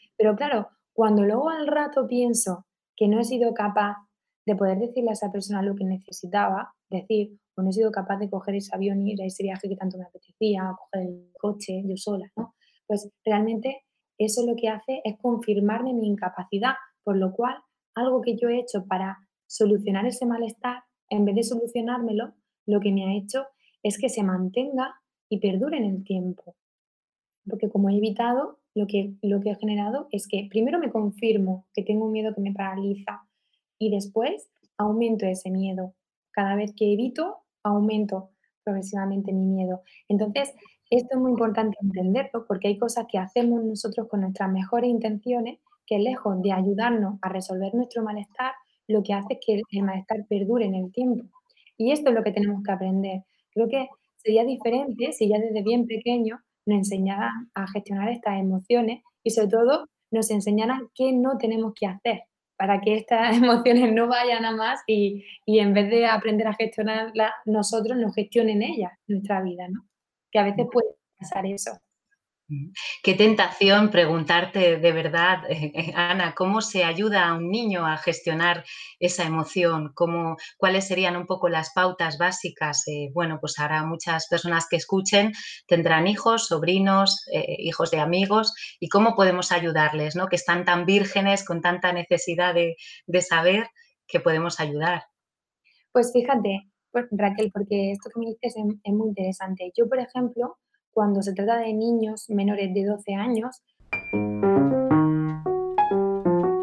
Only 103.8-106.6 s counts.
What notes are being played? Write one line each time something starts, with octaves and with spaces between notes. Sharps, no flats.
D7
G#2
G3
C#3
C4
D#3
F#4
G#5
G3
F3
F#4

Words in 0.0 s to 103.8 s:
Pero claro, cuando luego al rato pienso que no he sido capaz de poder decirle a esa persona lo que necesitaba decir, o no he sido capaz de coger ese avión y ir a ese viaje que tanto me apetecía, coger el coche yo sola, ¿no? Pues realmente eso lo que hace es confirmarme mi incapacidad, por lo cual algo que yo he hecho para solucionar ese malestar, en vez de solucionármelo, lo que me ha hecho es que se mantenga y perdure en el tiempo. Porque como he evitado, lo que, lo que he generado es que primero me confirmo que tengo un miedo que me paraliza y después aumento ese miedo. Cada vez que evito, aumento progresivamente mi miedo. Entonces, esto es muy importante entenderlo porque hay cosas que hacemos nosotros con nuestras mejores intenciones que lejos de ayudarnos a resolver nuestro malestar, lo que hace es que el malestar perdure en el tiempo. Y esto es lo que tenemos que aprender. Creo que sería diferente si ya desde bien pequeño nos enseñaran a gestionar estas emociones y sobre todo nos enseñaran qué no tenemos que hacer para que estas emociones no vayan a más y, y en vez de aprender a gestionarlas nosotros, nos gestionen ellas nuestra vida, ¿no? Que a veces puede pasar eso. Qué tentación preguntarte de verdad, eh, Ana, ¿cómo se ayuda a un niño a gestionar esa emoción? ¿Cómo, ¿Cuáles serían un poco las pautas básicas? Eh, bueno, pues ahora muchas personas que escuchen tendrán hijos, sobrinos, eh, hijos de amigos, ¿y cómo podemos ayudarles, ¿no? que están tan vírgenes, con tanta necesidad de, saber que podemos ayudar? Pues fíjate, pues, Raquel, porque esto que me dices es muy interesante. Yo, por ejemplo, cuando se trata de niños menores de 12 años,